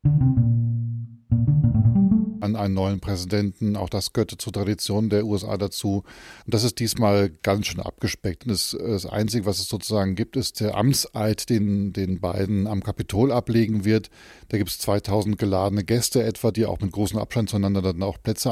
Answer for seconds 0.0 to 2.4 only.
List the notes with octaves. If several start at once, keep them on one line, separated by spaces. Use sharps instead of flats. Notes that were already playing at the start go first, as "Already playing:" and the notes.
D3
C3
A#2
A#2
D3
A#2
A2
A#2
G3
A3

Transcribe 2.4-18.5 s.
an einen neuen Präsidenten. Auch das gehörte zur Tradition der USA dazu. Und das ist diesmal ganz schön abgespeckt. Und das, das Einzige, was es sozusagen gibt, ist der Amtseid, den, den beiden am Kapitol ablegen wird. Da gibt es 2000 geladene Gäste etwa, die auch mit großem Abstand zueinander dann auch Plätze